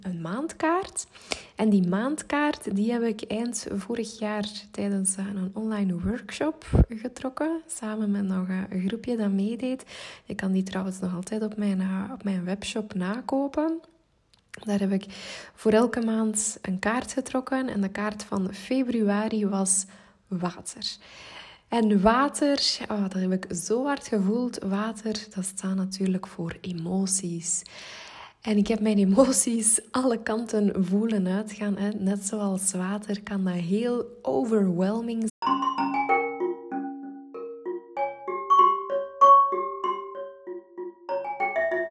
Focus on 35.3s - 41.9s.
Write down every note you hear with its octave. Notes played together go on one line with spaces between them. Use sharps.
A#5
C#4 C6
C6
C#4 A#5
G#5
A#4 G5
F4
C#4
C#4
A#4
F4
C#5 G#5
G4
C#6
G4 C6
C#5
C#5 C#6
G4
G4 C6
C#5
F4
F4
C#5 A#5
G#5
G#4 G5
E5
F4 E5